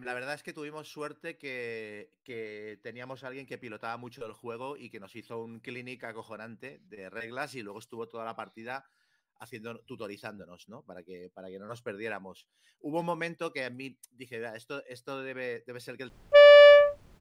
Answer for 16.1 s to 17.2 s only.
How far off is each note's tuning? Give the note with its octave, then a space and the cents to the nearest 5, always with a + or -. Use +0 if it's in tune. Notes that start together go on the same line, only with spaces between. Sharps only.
D5 -20